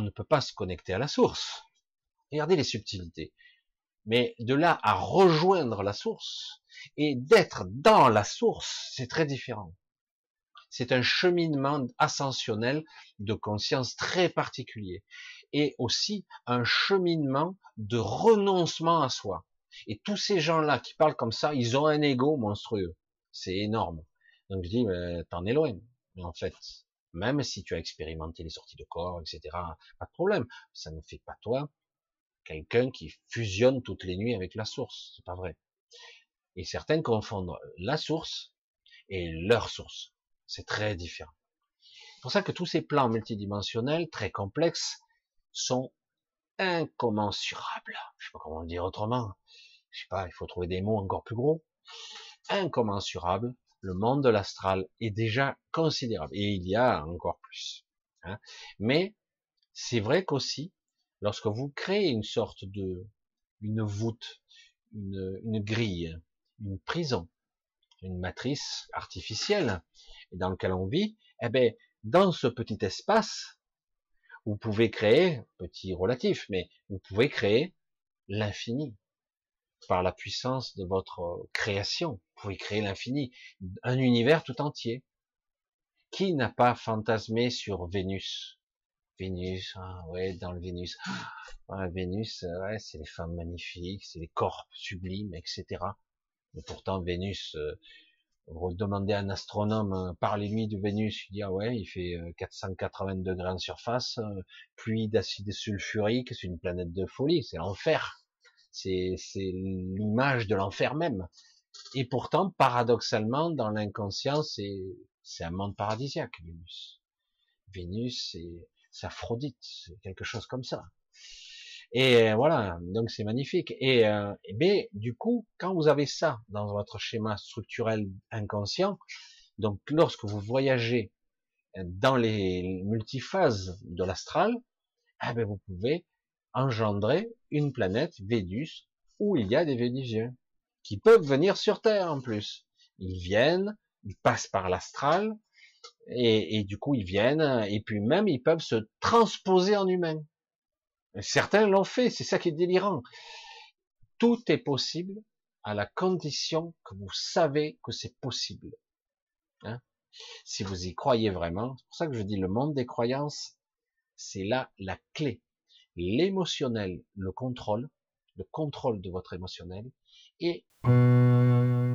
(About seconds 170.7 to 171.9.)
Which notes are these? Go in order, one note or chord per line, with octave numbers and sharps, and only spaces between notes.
B2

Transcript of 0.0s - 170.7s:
ne peut pas se connecter à la source. Regardez les subtilités. Mais de là à rejoindre la source et d'être dans la source, c'est très différent. C'est un cheminement ascensionnel de conscience très particulier et aussi un cheminement de renoncement à soi. Et tous ces gens-là qui parlent comme ça, ils ont un ego monstrueux. C'est énorme. Donc je dis, mais t'en es loin. Mais en fait, même si tu as expérimenté les sorties de corps, etc., pas de problème. Ça ne fait pas toi quelqu'un qui fusionne toutes les nuits avec la source. C'est pas vrai. Et certains confondent la source et leur source. C'est très différent. C'est pour ça que tous ces plans multidimensionnels, très complexes, sont incommensurables. Je sais pas comment le dire autrement. Je sais pas, il faut trouver des mots encore plus gros. Incommensurables. Le monde de l'astral est déjà considérable. Et il y a encore plus. Hein. Mais c'est vrai qu'aussi, lorsque vous créez une sorte de, une voûte, une, grille, une prison, une matrice artificielle dans lequel on vit, eh ben, dans ce petit espace, vous pouvez créer, petit relatif, mais vous pouvez créer l'infini par la puissance de votre création. Vous pouvez créer l'infini, un univers tout entier. Qui n'a pas fantasmé sur Vénus? Vénus, hein, ouais, dans le Vénus. Ah, Vénus, ouais, c'est les femmes magnifiques, c'est les corps sublimes, etc. Mais pourtant, Vénus, euh, vous demandez à un astronome, euh, parlez-lui de Vénus, il dit, ah ouais, il fait 480 euh, degrés en surface, euh, pluie d'acide sulfurique, c'est une planète de folie, c'est l'enfer. C'est, l'image de l'enfer même. Et pourtant, paradoxalement, dans l'inconscient, c'est, un monde paradisiaque, Vénus. Vénus, c'est, Aphrodite, c'est quelque chose comme ça. Et euh, voilà, donc c'est magnifique. Et, euh, mais du coup, quand vous avez ça dans votre schéma structurel inconscient, donc lorsque vous voyagez dans les multiphases de l'astral, eh ben vous pouvez engendrer une planète Vénus où il y a des Vénusiens qui peuvent venir sur Terre en plus. Ils viennent, ils passent par l'astral et, du coup ils viennent et puis même ils peuvent se transposer en humain. Certains l'ont fait, c'est ça qui est délirant. Tout est possible à la condition que vous savez que c'est possible. Hein? Si vous y croyez vraiment, c'est pour ça que je dis le monde des croyances, c'est là la clé. L'émotionnel, le contrôle, le contrôle de votre émotionnel et